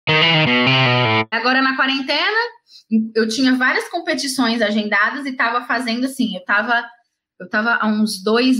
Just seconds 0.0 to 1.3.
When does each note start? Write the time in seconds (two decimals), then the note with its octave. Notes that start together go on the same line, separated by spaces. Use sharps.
0.09 D#3
0.22 E3
0.35 D#3
0.47 B2
0.66 C3
0.86 B2
1.05 A2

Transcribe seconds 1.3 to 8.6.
agora na quarentena, eu tinha várias competições agendadas e tava fazendo assim, eu tava eu tava há uns dois